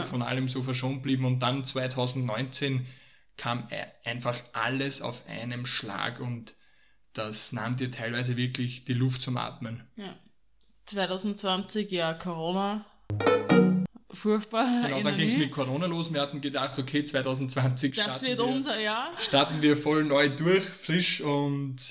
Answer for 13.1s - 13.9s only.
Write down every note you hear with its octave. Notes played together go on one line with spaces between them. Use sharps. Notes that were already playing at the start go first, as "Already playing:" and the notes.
Already playing: G#2
A#4
A4 B4
D#3 F#3 B3 G#4 A#4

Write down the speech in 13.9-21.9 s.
furchtbar. Genau, dann ging es mit Corona los. Wir hatten gedacht, okay, 2020 das starten, wird wir, unser Jahr. starten wir voll neu durch, frisch und